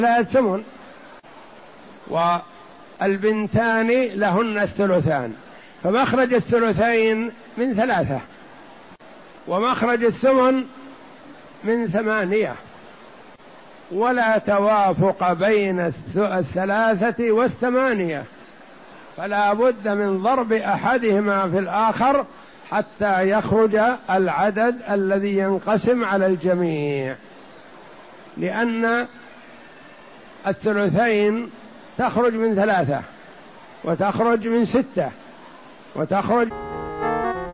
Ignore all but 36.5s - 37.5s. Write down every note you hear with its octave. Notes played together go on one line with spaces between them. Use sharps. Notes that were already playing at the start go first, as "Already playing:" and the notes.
Already playing: D#2 G#4
D#3
A#3 A4
F#4
F3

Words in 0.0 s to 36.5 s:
لها الثمن والبنتان لهن الثلثان. فمخرج الثلثين من ثلاثة. ومخرج الثمن من ثمانية. ولا توافق بين الثلاثة والثمانية. فلا بد من ضرب أحدهما في الآخر حتى يخرج العدد الذي ينقسم على الجميع. لأن الثلثين تخرج من ثلاثة وتخرج من ستة وتخرج